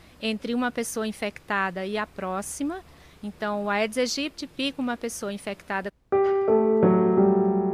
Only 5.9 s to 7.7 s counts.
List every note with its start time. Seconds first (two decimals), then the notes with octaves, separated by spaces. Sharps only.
6.12 G4
6.48 A3
6.83 F#3
7.17 G3